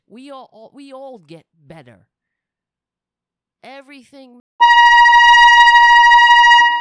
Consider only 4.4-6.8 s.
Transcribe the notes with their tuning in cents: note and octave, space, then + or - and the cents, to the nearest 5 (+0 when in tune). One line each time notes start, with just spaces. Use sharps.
A#5 +40